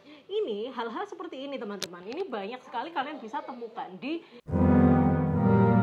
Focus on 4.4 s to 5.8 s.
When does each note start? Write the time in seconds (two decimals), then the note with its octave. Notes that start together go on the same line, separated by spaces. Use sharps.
4.50 F2 D#3 G3 B3
5.31 F#2 A#2 G3 A#3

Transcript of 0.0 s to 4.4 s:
Ini hal-hal seperti ini teman-teman. Ini banyak sekali kalian bisa temukan di